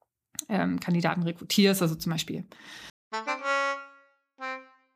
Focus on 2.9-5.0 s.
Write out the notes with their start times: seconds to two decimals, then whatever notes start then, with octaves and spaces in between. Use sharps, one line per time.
3.13 A3
3.27 C4 D4
3.41 C#4
4.41 C4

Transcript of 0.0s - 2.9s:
ähm, Kandidaten rekrutierst, also zum Beispiel